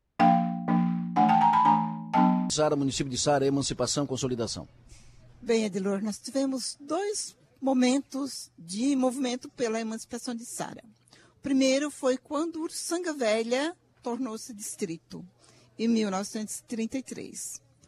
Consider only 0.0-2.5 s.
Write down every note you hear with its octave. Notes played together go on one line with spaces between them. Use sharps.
F3 A#3 D4 F5 G5
F3 A#3 D4
E3 A3 D4 F#5 G#5
G5 A5
G#5 A#5
A5 B5
E3 A3 D4 G#5 A#5
F#3 B3 D4 G5 A5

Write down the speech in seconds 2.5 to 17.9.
Sara, município de Sara, emancipação, consolidação? Bem, Edilor, nós tivemos dois momentos de movimento pela emancipação de Sara. O primeiro foi quando Ursanga Velha tornou-se distrito, em 1933